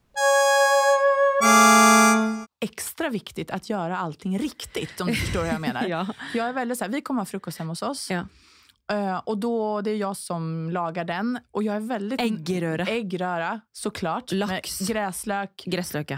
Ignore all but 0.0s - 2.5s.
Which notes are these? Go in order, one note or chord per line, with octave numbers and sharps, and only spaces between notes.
C#5 G#5
A3 G#4 F5 D6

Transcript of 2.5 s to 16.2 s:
extra viktigt att göra allting riktigt, om du förstår hva jeg mener. Ja. Jag är väldigt så här, vi kommer ha frukost hjemme hos oss. Ja. Eh, och då, det är jag som lagar den. Och jag är väldigt... Äggröra. Äggröra, såklart. Lax. Med gräslök Gressløk, ja.